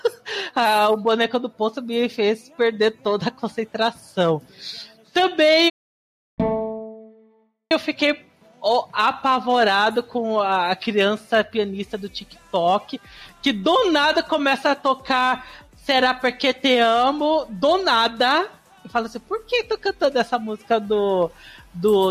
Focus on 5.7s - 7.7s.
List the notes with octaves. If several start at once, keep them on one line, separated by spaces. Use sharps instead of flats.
A3